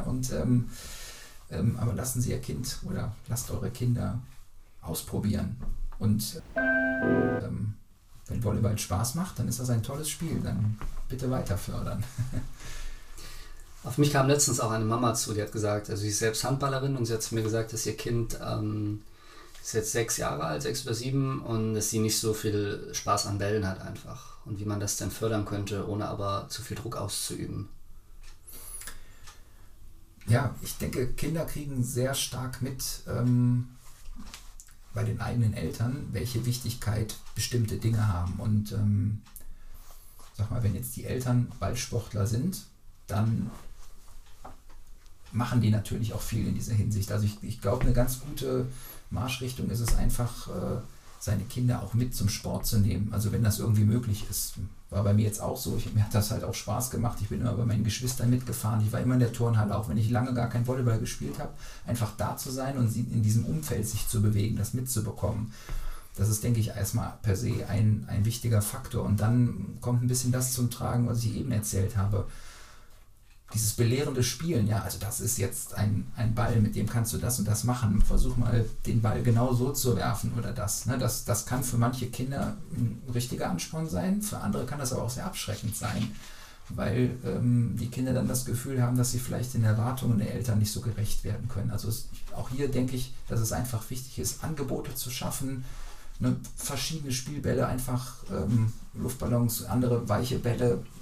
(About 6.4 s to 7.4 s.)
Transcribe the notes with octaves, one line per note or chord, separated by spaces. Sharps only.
C4 E5 G6
F1 A2 B3